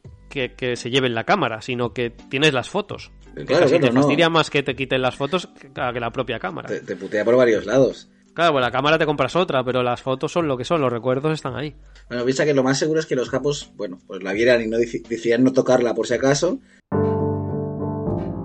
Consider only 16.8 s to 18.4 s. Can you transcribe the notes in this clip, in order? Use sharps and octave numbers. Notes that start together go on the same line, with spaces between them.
G2 D3 A3
G2 D3 A3
G2 D3 A3
G2 D3 A3
A1 G2 F3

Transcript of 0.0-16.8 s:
que, que se lleven la cámara, sino que tienes las fotos. Claro, claro, te no. fastidia más que te quiten las fotos que, la propia cámara. Te, te putea por varios lados. Claro, pues la cámara te compras otra, pero las fotos son lo que son, los recuerdos están ahí. Bueno, piensa que lo más seguro es que los japos, bueno, pues la vieran y no deci- decidieran no tocarla por si acaso,